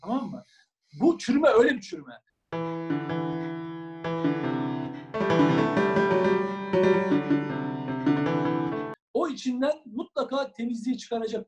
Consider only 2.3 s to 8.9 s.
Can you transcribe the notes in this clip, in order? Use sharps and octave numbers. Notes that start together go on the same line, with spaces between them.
E3
D3
E3
E3
D3
C3
A3
G3
E3
D3
C3
A3
G3
G3
F#3
G3
F#3
G3
F#3
D3
D3
C3
C3
D3
D3
E3
E3
A3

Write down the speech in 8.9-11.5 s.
O içinden mutlaka temizliği çıkaracak.